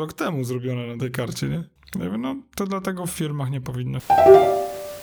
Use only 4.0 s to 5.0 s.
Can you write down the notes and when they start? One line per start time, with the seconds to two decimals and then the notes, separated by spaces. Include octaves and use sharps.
4.10 G5
4.18 E5
4.26 G4
4.34 F5
4.42 D5